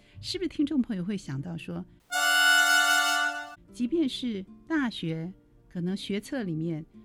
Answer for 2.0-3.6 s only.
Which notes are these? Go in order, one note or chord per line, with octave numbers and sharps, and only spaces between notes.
D4 F5 F#5